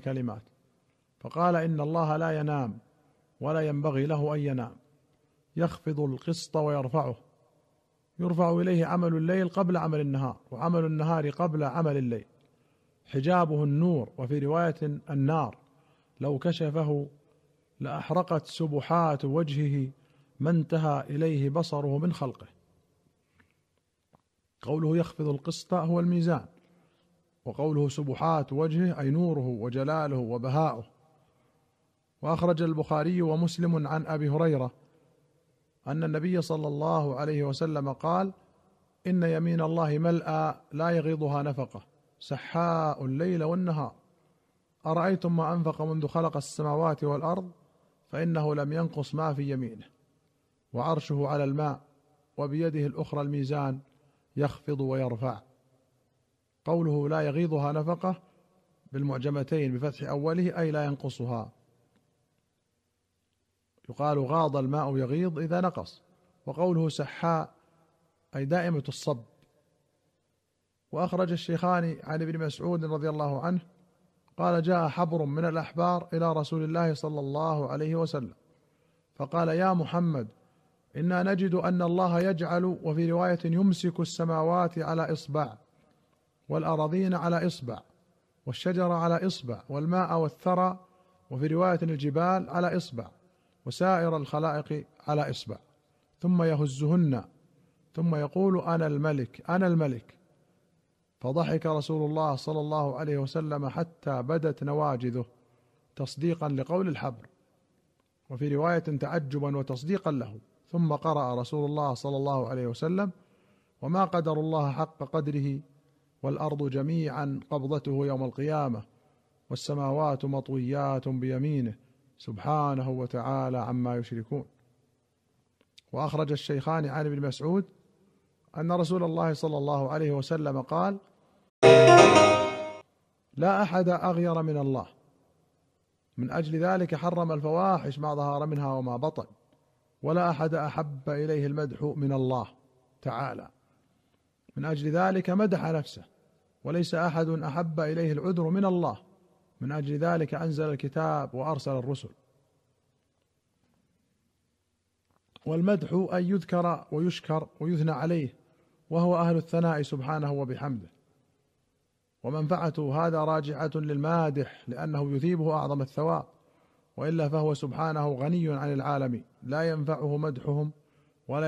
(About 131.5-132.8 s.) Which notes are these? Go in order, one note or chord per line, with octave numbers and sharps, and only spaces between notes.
C3 D#3 G3
F4
G#2 G3 C4 D#4
D#4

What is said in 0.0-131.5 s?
كلمات. فقال إن الله لا ينام ولا ينبغي له أن ينام. يخفض القسط ويرفعه. يرفع إليه عمل الليل قبل عمل النهار وعمل النهار قبل عمل الليل. حجابه النور وفي رواية النار. لو كشفه لأحرقت سبحات وجهه ما انتهى إليه بصره من خلقه. قوله يخفض القسط هو الميزان وقوله سبحات وجهه أي نوره وجلاله وبهاؤه. وأخرج البخاري ومسلم عن أبي هريرة أن النبي صلى الله عليه وسلم قال إن يمين الله ملأى لا يغيضها نفقة سحاء الليل والنهار. أرأيتم ما أنفق منذ خلق السماوات والأرض فإنه لم ينقص ما في يمينه وعرشه على الماء وبيده الأخرى الميزان يخفض ويرفع. قوله لا يغيضها نفقة بالمعجمتين بفتح أوله أي لا ينقصها. يقال غاض الماء يغيض إذا نقص وقوله سحاء أي دائمة الصب. وأخرج الشيخان عن ابن مسعود رضي الله عنه قال جاء حبر من الأحبار إلى رسول الله صلى الله عليه وسلم. فقال يا محمد إنا نجد أن الله يجعل وفي رواية يمسك السماوات على إصبع والأراضين على إصبع والشجر على إصبع والماء والثرى وفي رواية الجبال على إصبع وسائر الخلائق على إصبع. ثم يهزهن ثم يقول أنا الملك أنا الملك. فضحك رسول الله صلى الله عليه وسلم حتى بدت نواجذه تصديقا لقول الحبر. وفي رواية تعجبا وتصديقا له. ثم قرأ رسول الله صلى الله عليه وسلم وما قدر الله حق قدره والأرض جميعا قبضته يوم القيامة والسماوات مطويات بيمينه سبحانه وتعالى عما يشركون. وأخرج الشيخان عن ابن مسعود أن رسول الله صلى الله عليه وسلم قال